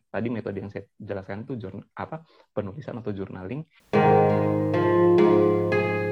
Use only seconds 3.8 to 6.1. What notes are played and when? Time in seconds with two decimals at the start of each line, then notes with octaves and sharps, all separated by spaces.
3.93 G#2 D#3
4.29 G#3
4.74 F3
5.18 G#2
5.72 G#4